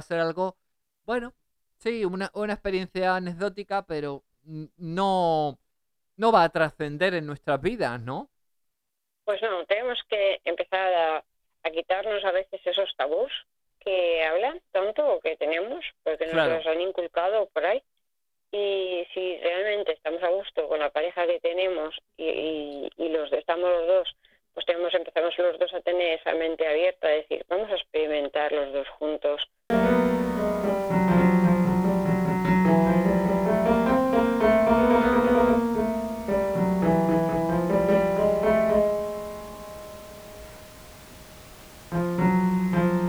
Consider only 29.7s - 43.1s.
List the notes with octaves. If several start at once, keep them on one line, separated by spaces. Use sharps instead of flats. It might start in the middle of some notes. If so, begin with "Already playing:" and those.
Already playing: F#3 G3 A3 A#3
B3
G#3
G3
F#3
F3
F#3
F3
F#3
G3
F#3
F#3
F#3
E3
F3
G3
G3
A3
A#3
C4
A#3
A3
A#3
B3
A#3
B3
A#3
B3
A#3
A#3
A3
G3
F#3
E3
E3
E3
F3
G3
G3
G#3
A3
G#3
F3
F#3
F3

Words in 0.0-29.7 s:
a ser algo, bueno, sí, una, una experiencia anecdótica, pero no, no va a trascender en nuestras vidas, ¿no? Pues no, tenemos que empezar a, a quitarnos a veces esos tabús que hablan tanto o que tenemos, porque nos Claro. los han inculcado por ahí. Y si realmente estamos a gusto con la pareja que tenemos y, y, y los estamos los dos, pues tenemos empezamos los dos a tener esa mente abierta, a decir, vamos a experimentar los dos juntos